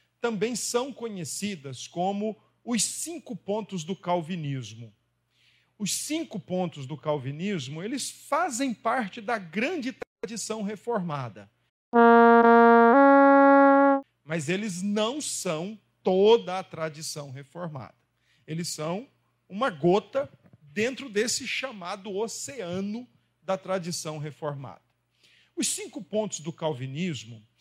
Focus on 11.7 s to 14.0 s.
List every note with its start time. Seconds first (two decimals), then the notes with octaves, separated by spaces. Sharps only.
11.94 A#3
12.43 A#3
12.93 C#4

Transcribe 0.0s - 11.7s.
também são conhecidas como os cinco pontos do calvinismo. Os cinco pontos do calvinismo, eles fazem parte da grande tradição reformada,